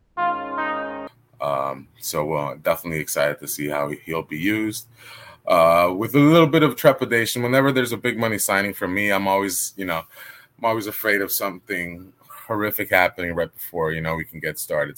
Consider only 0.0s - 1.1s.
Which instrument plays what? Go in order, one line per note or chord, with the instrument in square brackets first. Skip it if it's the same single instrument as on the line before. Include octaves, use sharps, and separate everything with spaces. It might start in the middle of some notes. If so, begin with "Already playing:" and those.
[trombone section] G#2 D#3 G#3 C#4 [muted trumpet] F4
[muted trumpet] D#4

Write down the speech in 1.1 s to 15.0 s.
Um, so uh, definitely excited to see how he'll be used. Uh, with a little bit of trepidation, whenever there's a big money signing for me, I'm always, you know, I'm always afraid of something horrific happening right before you know we can get started.